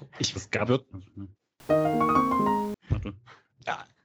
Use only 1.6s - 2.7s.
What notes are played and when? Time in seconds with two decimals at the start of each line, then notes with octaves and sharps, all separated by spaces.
1.69 D#3 D#5
1.85 F5
1.93 A#3
2.01 C#6
2.09 D#6
2.15 C4 C#6
2.31 C6
2.39 G#3
2.46 A#5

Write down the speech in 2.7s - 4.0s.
ja,